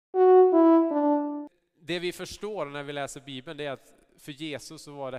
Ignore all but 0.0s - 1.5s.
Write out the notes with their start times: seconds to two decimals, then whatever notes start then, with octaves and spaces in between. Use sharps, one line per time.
0.15 F#4
0.53 E4
0.91 D4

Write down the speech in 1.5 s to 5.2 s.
det vi förstår när vi läser Bibeln det är att för Jesus så var det